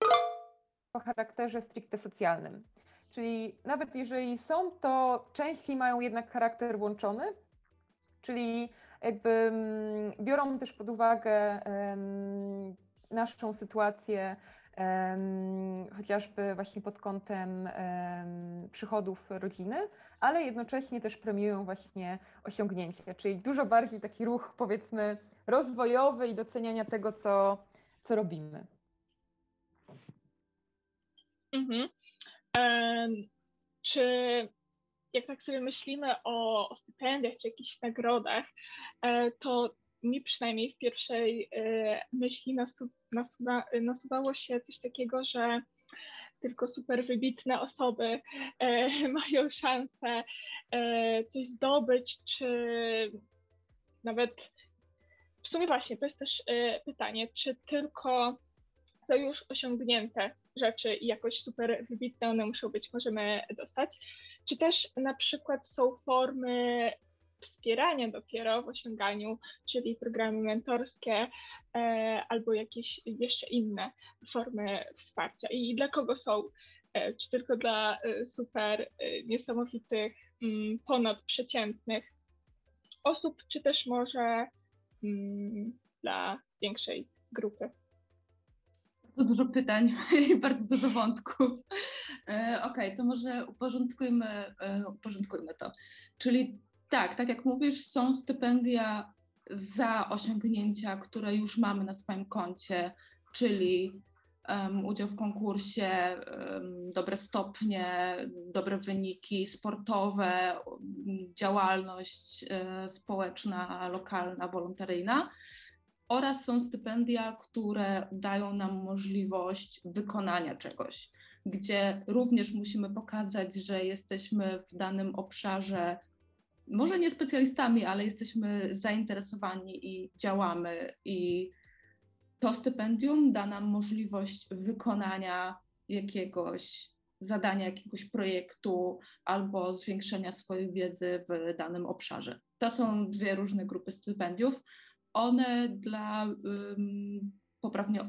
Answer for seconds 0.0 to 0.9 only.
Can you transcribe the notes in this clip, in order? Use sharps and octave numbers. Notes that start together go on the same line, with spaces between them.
A4 B4 F5 D6 D#6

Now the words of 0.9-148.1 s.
o charakterze stricte socjalnym. Czyli nawet jeżeli są, to częściej mają jednak charakter łączony, czyli jakby mm, biorą też pod uwagę naszą sytuację, chociażby właśnie pod kątem przychodów rodziny, ale jednocześnie też premiują właśnie osiągnięcia, czyli dużo bardziej taki ruch powiedzmy rozwojowy i doceniania tego, co, co robimy. Mhm. Um, czy jak tak sobie myślimy o, o stypendiach czy jakichś nagrodach, e, to mi przynajmniej w pierwszej myśli nasu, nasuwa, nasuwało się coś takiego, że tylko super wybitne osoby e, mają szansę e, coś zdobyć, czy nawet w sumie właśnie to jest też e, pytanie, czy tylko to już osiągnięte rzeczy i jakoś super wybitne one muszą być, możemy dostać, czy też na przykład są formy wspierania dopiero w osiąganiu, czyli programy mentorskie e, albo jakieś jeszcze inne formy wsparcia. I dla kogo są? E, czy tylko dla e, super e, niesamowitych, mm, ponadprzeciętnych osób, czy też może mm, dla większej grupy? Dużo pytań i bardzo dużo wątków. E, Okej, okay, to może uporządkujmy, e, uporządkujmy to. Czyli tak, tak jak mówisz, są stypendia za osiągnięcia, które już mamy na swoim koncie, czyli um, udział w konkursie, um, dobre stopnie, dobre wyniki sportowe, działalność um, społeczna, lokalna, wolontaryjna. Oraz są stypendia, które dają nam możliwość wykonania czegoś, gdzie również musimy pokazać, że jesteśmy w danym obszarze może nie specjalistami, ale jesteśmy zainteresowani i działamy. I to stypendium da nam możliwość wykonania jakiegoś zadania, jakiegoś projektu albo zwiększenia swojej wiedzy w danym obszarze. To są dwie różne grupy stypendiów. One dla, um, poprawnie